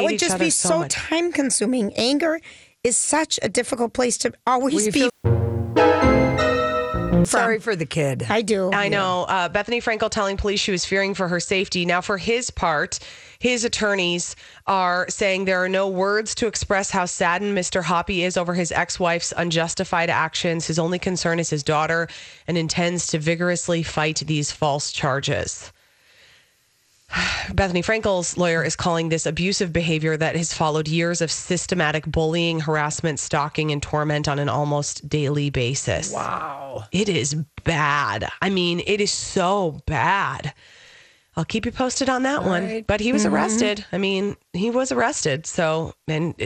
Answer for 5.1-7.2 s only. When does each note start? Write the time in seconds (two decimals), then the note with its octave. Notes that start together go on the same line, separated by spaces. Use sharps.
5.24 F#2 A#2
5.76 D#4 A4 B4 E5 G#5
6.01 C2 F2 A2 C4 C7
6.38 B4 D#5 E6 A#6
6.94 A#1
7.11 A#1 F3